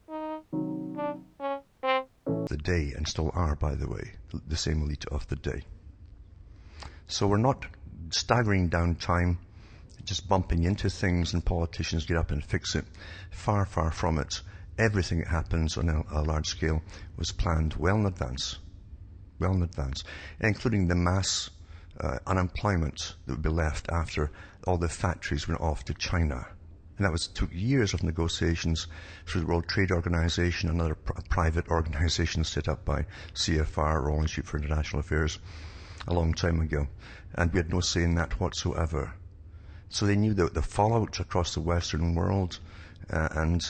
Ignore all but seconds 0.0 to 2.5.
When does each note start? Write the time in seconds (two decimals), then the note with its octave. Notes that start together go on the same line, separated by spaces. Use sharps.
0.09 D#4
0.52 C3 D#3 F#3
0.96 D4
1.40 C#4
1.83 C4
2.26 A2 E3 A3 C#4